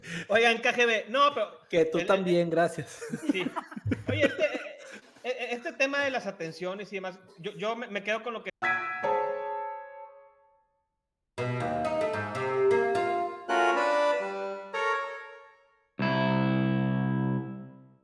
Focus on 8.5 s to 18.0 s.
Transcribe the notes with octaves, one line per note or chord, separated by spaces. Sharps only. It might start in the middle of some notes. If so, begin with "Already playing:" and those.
F#5 E6 G#6 B6 D7 D#7
G#4 C5 C#5 A5
B2
D#2
D#4
A3
G#2
C3
A#3
F4
A3 C#4 F4 F#4 A#4 F#6
D4 B4 D5 A5 B5
G3
A4 A#4 C#5 A#5
C2 E4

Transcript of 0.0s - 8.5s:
oigan, KGB, no, pero. Que tú el- también, gracias. Sí. Oye, este, este tema de las atenciones y demás, yo, yo me, me quedo con lo que